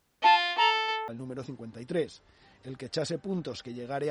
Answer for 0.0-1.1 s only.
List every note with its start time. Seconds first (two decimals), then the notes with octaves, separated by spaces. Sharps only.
0.23 F4 A5
0.58 A4 A#5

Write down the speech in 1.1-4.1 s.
al número 53. El que echase puntos que llegare